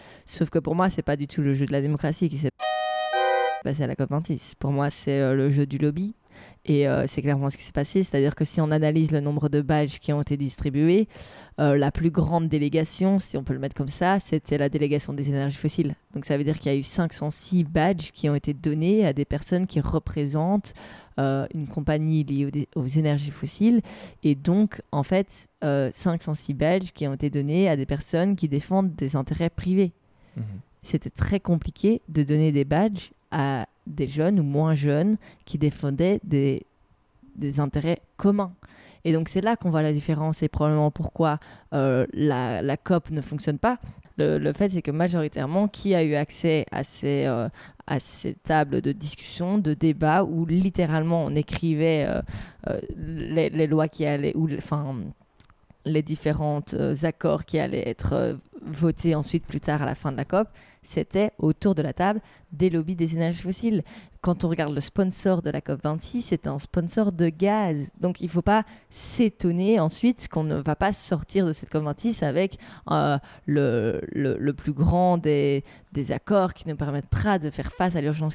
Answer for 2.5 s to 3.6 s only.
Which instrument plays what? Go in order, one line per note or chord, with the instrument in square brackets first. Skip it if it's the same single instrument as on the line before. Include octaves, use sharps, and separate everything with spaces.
[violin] D#5 [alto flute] F#5
[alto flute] F#4 [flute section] B4 C5 [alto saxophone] G5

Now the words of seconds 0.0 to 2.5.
Sauf que pour moi, c'est pas du tout le jeu de la démocratie qui s'est